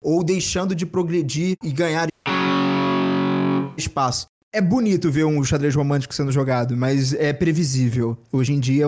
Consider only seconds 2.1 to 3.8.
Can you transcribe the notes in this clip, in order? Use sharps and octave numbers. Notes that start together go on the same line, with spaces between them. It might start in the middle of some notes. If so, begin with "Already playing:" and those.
C#3 F#3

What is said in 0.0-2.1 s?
ou deixando de progredir e ganhar